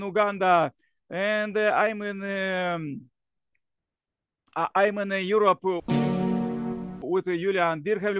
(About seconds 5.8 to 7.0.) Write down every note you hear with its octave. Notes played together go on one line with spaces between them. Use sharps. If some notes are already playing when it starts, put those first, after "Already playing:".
D3 F#3 A#3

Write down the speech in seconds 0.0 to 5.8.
Uganda, and uh, I'm in. Um, I'm in uh, Europe uh,